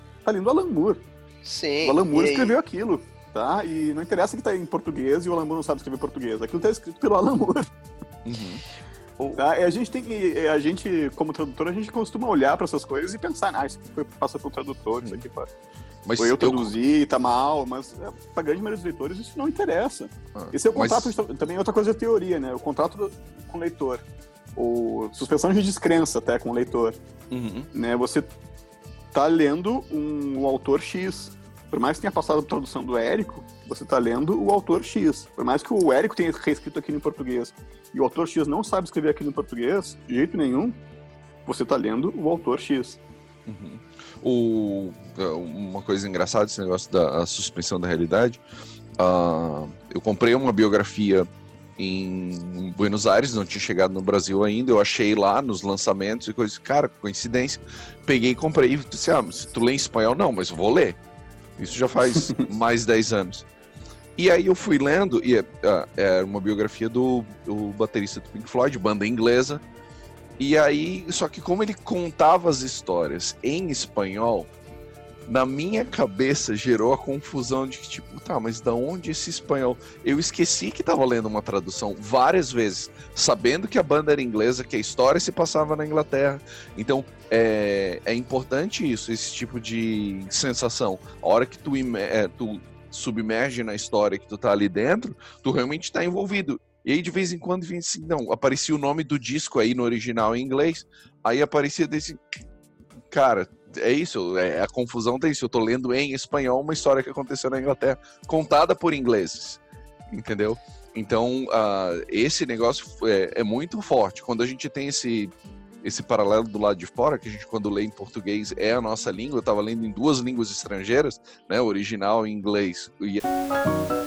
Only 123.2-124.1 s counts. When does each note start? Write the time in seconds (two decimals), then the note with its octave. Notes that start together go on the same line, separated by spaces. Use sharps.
123.24 C#4 F#4
123.50 C#4 D#6 F6 G#6
123.65 F#2 D#3 D#4 C#6
123.90 B2 D4 E6